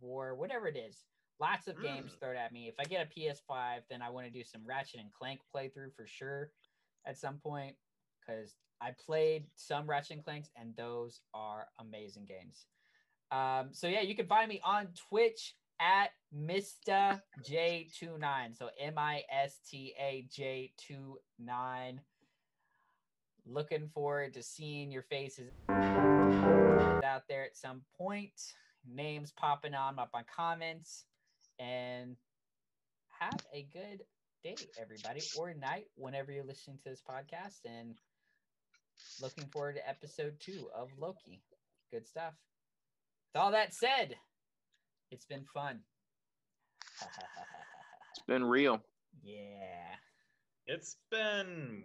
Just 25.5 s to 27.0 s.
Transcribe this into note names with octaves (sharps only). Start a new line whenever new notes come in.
G2
D3 G3
G2
E3 G3 A#3
E2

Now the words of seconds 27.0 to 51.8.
out there at some point. Names popping on up on comments. And have a good day, everybody, or night whenever you're listening to this podcast. And looking forward to episode two of Loki. Good stuff. With all that said, it's been fun. It's been real. yeah. It's been